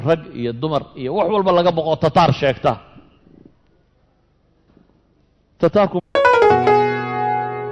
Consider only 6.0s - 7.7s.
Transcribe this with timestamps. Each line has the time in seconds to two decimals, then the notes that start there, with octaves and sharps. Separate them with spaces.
6.15 C#5
6.25 B4
6.33 A#4
6.42 G#4
6.50 B2 F#4
6.67 G#4